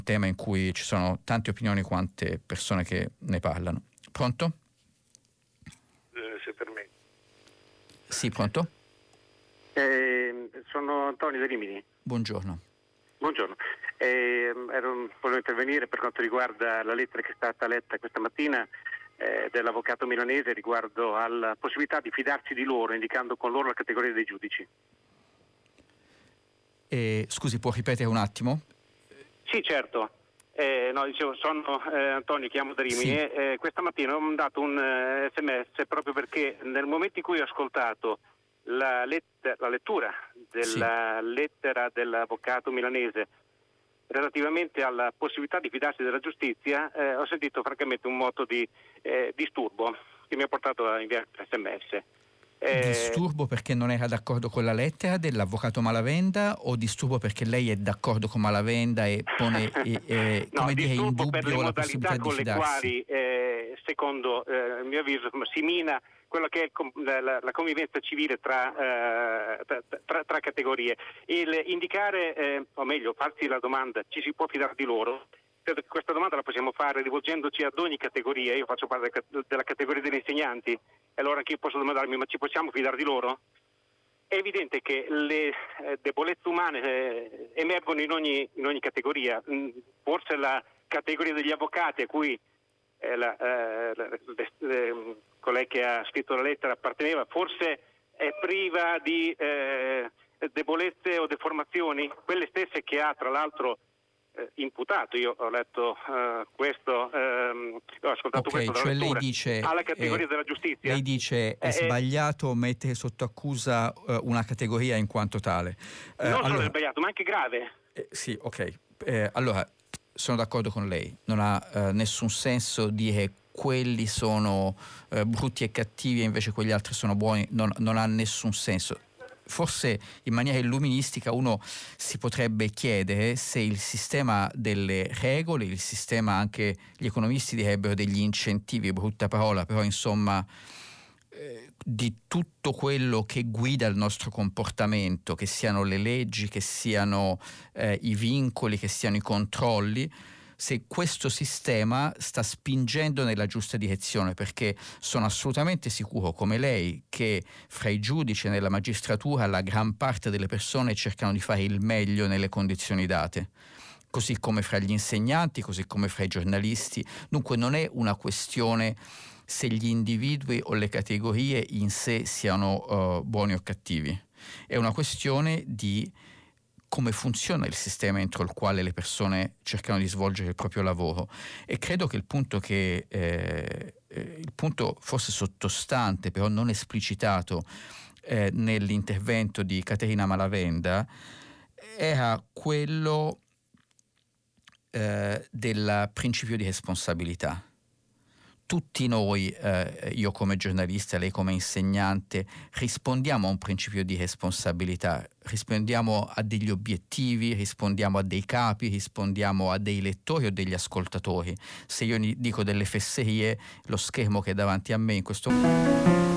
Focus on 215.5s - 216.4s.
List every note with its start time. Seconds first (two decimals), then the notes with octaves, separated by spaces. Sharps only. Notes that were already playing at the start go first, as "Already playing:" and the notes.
Already playing: B3
215.64 E3
215.85 C#4
216.06 F3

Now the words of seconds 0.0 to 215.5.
tema in cui ci sono tante opinioni quante persone che ne parlano. Pronto? Eh, se permette. Sì, pronto? Eh, sono Antonio De Rimini. Buongiorno. Buongiorno. Eh, ero, volevo intervenire per quanto riguarda la lettera che è stata letta questa mattina eh, dell'avvocato milanese riguardo alla possibilità di fidarsi di loro, indicando con loro la categoria dei giudici. Eh, scusi, può ripetere un attimo? Sì, certo. Eh, no, dicevo, sono eh, Antonio, chiamo da Rimini sì. e eh, questa mattina ho mandato un sms proprio perché nel momento in cui ho ascoltato la, let- la lettura della sì. lettera dell'avvocato milanese relativamente alla possibilità di fidarsi della giustizia, eh, ho sentito francamente un moto di eh, disturbo che mi ha portato a inviare sms. Eh, disturbo perché non era d'accordo con la lettera dell'avvocato Malavenda o disturbo perché lei è d'accordo con Malavenda e pone eh, no, dire, in dubbio la possibilità con di fidarsi? le quali, eh, secondo eh, il mio avviso, si mina quella che è la, convivenza civile tra, eh, tra, tra categorie. Il indicare, eh, o meglio, farsi la domanda ci si può fidare di loro, credo che questa domanda la possiamo fare rivolgendoci ad ogni categoria. Io faccio parte della categoria degli insegnanti, e allora anche io posso domandarmi ma ci possiamo fidare di loro? È evidente che le eh, debolezze umane eh, emergono in ogni, in ogni, categoria, mm, forse la categoria degli avvocati a cui eh, la, la, le, colei che ha scritto la lettera apparteneva, forse è priva di eh, debolezze o deformazioni, quelle stesse che ha tra l'altro eh, imputato. Io ho letto eh, questo, ehm, ho ascoltato okay, questo cioè lei dice, alla categoria della giustizia. Lei dice è sbagliato mettere sotto accusa una categoria in quanto tale. non allora, solo è sbagliato, ma anche grave. sì, ok. allora, sono d'accordo con lei. Non ha nessun senso dire quelli sono eh, brutti e cattivi e invece quegli altri sono buoni, non, non ha nessun senso forse in maniera illuministica uno si potrebbe chiedere se il sistema delle regole, il sistema anche gli economisti direbbero degli incentivi, brutta parola, però insomma eh, di tutto quello che guida il nostro comportamento, che siano le leggi, che siano eh, i vincoli, che siano i controlli, se questo sistema sta spingendo nella giusta direzione, perché sono assolutamente sicuro, come lei, che fra i giudici e nella magistratura la gran parte delle persone cercano di fare il meglio nelle condizioni date così come fra gli insegnanti, così come fra i giornalisti. Dunque non è una questione se gli individui o le categorie in sé siano uh, buoni o cattivi, è una questione di come funziona il sistema entro il quale le persone cercano di svolgere il proprio lavoro. E credo che il punto che eh, eh, il punto forse sottostante però non esplicitato eh, nell'intervento di Caterina Malavenda era quello eh, del principio di responsabilità tutti noi, eh, io come giornalista, lei come insegnante, rispondiamo a un principio di responsabilità, rispondiamo a degli obiettivi, rispondiamo a dei capi, rispondiamo a dei lettori o degli ascoltatori. Se io dico delle fesserie, lo schermo che è davanti a me in questo